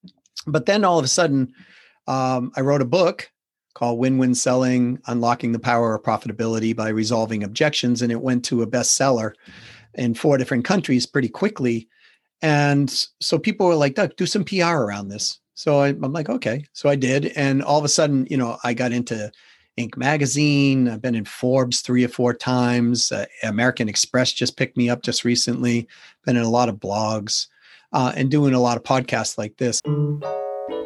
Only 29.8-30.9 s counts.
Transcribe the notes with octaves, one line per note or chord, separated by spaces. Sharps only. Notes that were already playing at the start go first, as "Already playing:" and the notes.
D3 D#3 D4 A4
G#4 C#5 D#5 F#5 A#5
C#4 E4 A4 B4 D5